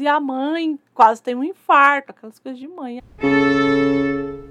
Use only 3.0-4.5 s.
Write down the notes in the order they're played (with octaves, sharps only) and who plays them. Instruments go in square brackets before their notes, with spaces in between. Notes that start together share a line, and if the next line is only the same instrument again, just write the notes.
[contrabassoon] C#3 [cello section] A4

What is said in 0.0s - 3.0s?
E a mãe quase tem um infarto, aquelas coisas de mãe.